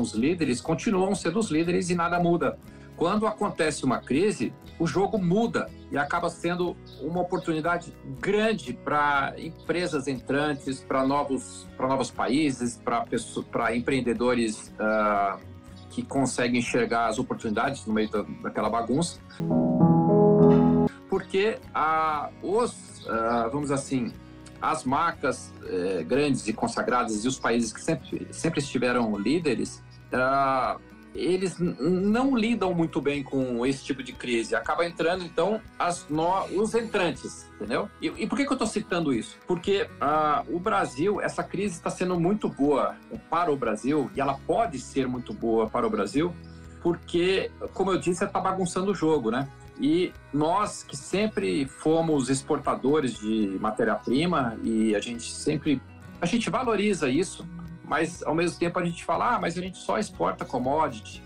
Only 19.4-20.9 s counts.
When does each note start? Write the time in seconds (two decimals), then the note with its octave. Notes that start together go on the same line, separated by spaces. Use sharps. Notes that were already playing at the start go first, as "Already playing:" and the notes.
Already playing: E3 G#3
19.50 B1
19.80 E3
20.09 G#3
20.38 E2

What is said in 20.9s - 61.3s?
porque uh, os, uh, vamos assim, as marcas eh, grandes e consagradas e os países que sempre, sempre estiveram líderes, uh, eles não lidam muito bem com esse tipo de crise. Acaba entrando, então, as no... os entrantes, entendeu? E, e, por que, que eu estou citando isso? Porque uh, o Brasil, essa crise está sendo muito boa para o Brasil, e ela pode ser muito boa para o Brasil, porque, como eu disse, está bagunçando o jogo, né? E nós que sempre fomos exportadores de matéria-prima e a gente sempre a gente valoriza isso, mas ao mesmo tempo a gente fala, ah, mas a gente só exporta commodity,